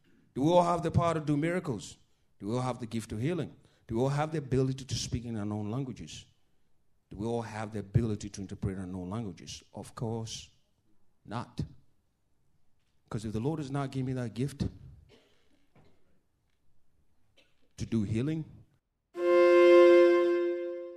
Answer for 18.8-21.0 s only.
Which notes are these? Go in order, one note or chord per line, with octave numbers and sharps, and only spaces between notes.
F4 C5